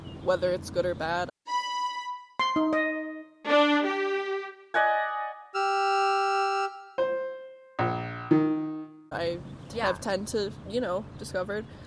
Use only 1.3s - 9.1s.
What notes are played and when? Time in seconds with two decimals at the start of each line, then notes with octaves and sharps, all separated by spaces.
1.49 B5
2.40 C6
2.56 D#4
2.73 D#5
3.48 D4
3.84 G4
4.74 D5 D#5 F#5 G#5
5.54 G4 E6 F6
6.98 C5
7.79 A#1
8.31 D#3